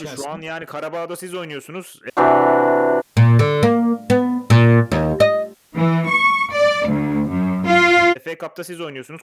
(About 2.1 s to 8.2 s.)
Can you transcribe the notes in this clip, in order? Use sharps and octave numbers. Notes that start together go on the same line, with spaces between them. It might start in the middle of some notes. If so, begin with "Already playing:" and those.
C3 E3 D4 F#4
A#2
D3
A#3
B3
A#2
D#2
D#5
E3
C#6
D5
D2
F#2
F4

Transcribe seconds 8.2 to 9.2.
FA Cup'ta siz oynuyorsunuz.